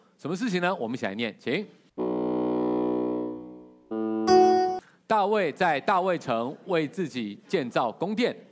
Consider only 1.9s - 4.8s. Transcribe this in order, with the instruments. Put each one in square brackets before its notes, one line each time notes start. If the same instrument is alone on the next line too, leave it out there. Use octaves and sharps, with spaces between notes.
[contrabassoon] B1
A2
[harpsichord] F#4